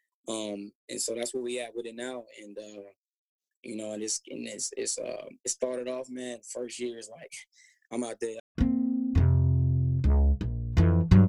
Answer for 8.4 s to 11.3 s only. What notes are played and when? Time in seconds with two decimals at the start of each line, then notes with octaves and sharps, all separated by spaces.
8.58 A#3 C4
9.15 F2 C3
10.04 C#2
10.41 A#1
10.77 F2 E3
11.11 G2 F#3